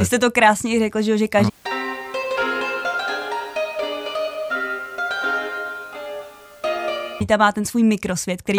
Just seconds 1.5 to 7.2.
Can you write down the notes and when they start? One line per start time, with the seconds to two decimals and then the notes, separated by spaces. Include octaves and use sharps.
1.65 G4 A#5
1.71 C4
2.14 C5
2.31 C5
2.37 C4 F4 G#4 A#4
2.61 C5
2.85 F5
2.99 G5
3.08 D4 G#4 G#5
3.32 A#5
3.56 D#5
3.79 D4 G#4 D5
4.06 D5
4.15 D#5
4.50 C4 F5
4.55 G4
4.98 F5
5.11 G5
5.22 C4 D#4 G#4 F5
5.93 D4 G#4
6.64 A#3 F4 G#4 D#5
6.88 D5